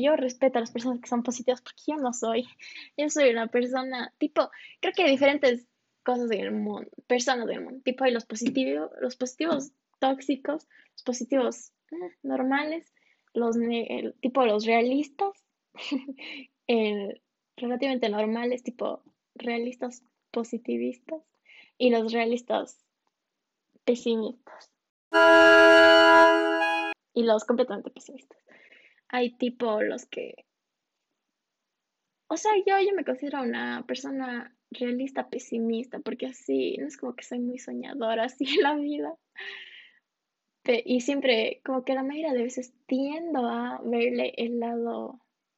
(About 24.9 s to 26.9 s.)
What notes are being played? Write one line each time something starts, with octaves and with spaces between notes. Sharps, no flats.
E4 G#4 F6 F#6
G#5